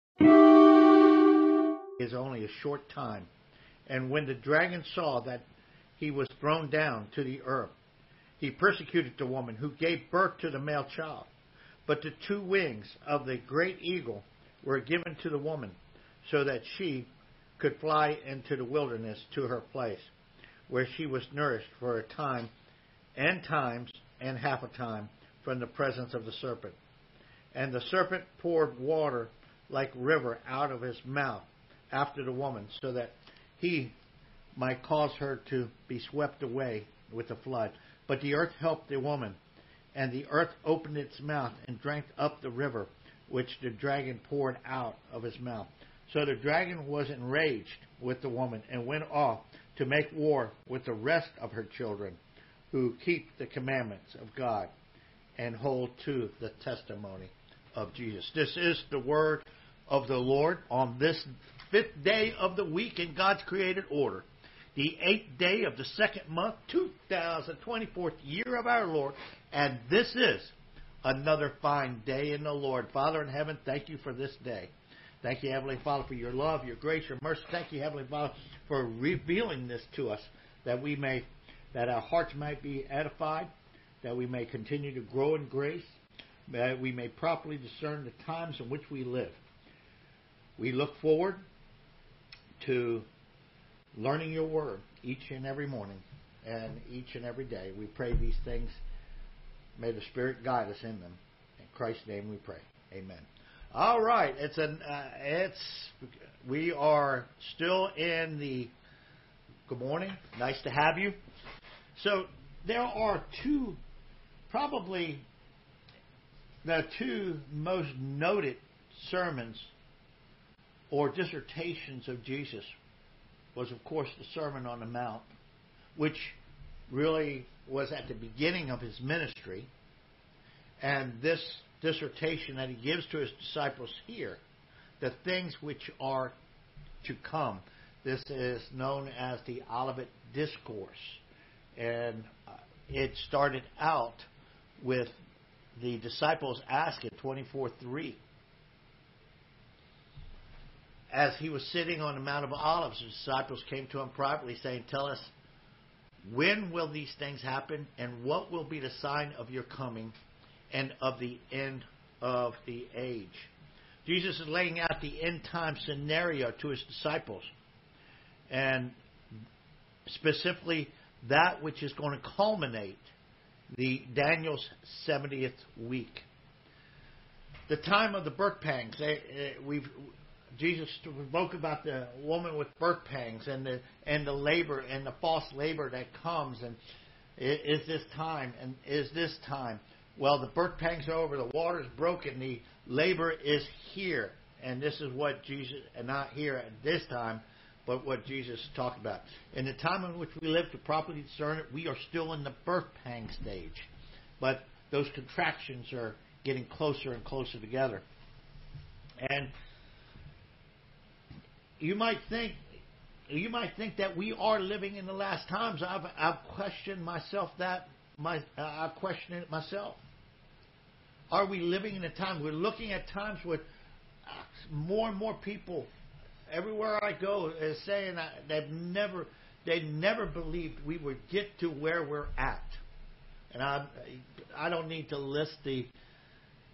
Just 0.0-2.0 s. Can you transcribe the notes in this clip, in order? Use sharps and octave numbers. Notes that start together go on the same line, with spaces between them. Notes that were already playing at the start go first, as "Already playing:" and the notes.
D#4 F#4 G4 E5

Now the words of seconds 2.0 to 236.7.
is only a short time. And when the dragon saw that he was thrown down to the earth, he persecuted the woman who gave birth to the male child. But the two wings of the great eagle were given to the woman, so that she could fly into the wilderness to her place, where she was nourished for a time and times and half a time from the presence of the serpent. And the serpent poured water like river out of his mouth after the woman, so that he might cause her to be swept away with the flood. But the earth helped the woman, and the earth opened its mouth and drank up the river which the dragon poured out of his mouth. So the dragon was enraged with the woman and went off to make war with the rest of her children who keep the commandments of God and hold to the testimony of Jesus. This is the word of the Lord on this fifth day of the week in God's created order. The eighth day of the second month, 2024th year of our Lord. And this is another fine day in the Lord. Father in heaven, thank you for this day. Thank you, Heavenly Father, for your love, your grace, your mercy. Thank you, Heavenly Father, for revealing this to us that we may, that our hearts might be edified, that we may continue to grow in grace, that we may properly discern the times in which we live. We look forward to learning your word each and every morning and each and every day. We pray these things. May the Spirit guide us in them. In Christ's name we pray. Amen. All right, it's an uh, it's we are still in the good morning. Nice to have you. So there are two, probably the two most noted sermons or dissertations of Jesus was, of course, the Sermon on the Mount, which really was at the beginning of his ministry, and this dissertation that he gives to his disciples here, the things which are to come. This is known as the Olivet Discourse. And uh, it started out with the disciples asking 24 3. As he was sitting on the Mount of Olives, the disciples came to him privately saying, Tell us, when will these things happen, and what will be the sign of your coming and of the end of the age. Jesus is laying out the end time scenario to his disciples, and specifically that which is going to culminate the Daniel's 70th week. The time of the birth pangs. Uh, we've Jesus spoke about the woman with birth pangs and the and the labor and the false labor that comes and is this time and is this time well, the birth pangs are over, the water is broken, the labor is here. And this is what Jesus, and not here at this time, but what Jesus talked about. In the time in which we live to properly discern it, we are still in the birth pang stage. But those contractions are getting closer and closer together. And you might think you might think that we are living in the last times. I've I've questioned myself that my I've questioned it myself. Are we living in a time we're looking at times with uh, more and more people everywhere I go is saying that they've never they never believed we would get to where we're at. And I I don't need to list the